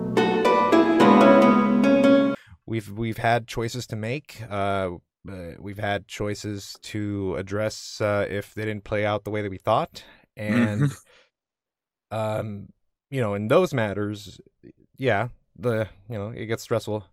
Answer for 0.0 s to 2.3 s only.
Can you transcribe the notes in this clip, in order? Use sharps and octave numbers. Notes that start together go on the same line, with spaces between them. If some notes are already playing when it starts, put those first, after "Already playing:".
Already playing: B2 F#3 A3
F#4 A4
B4 D5
E4 G#4
C#3 G#3 B3 D4 F#4
C#4 E4
B3
C#4
C#4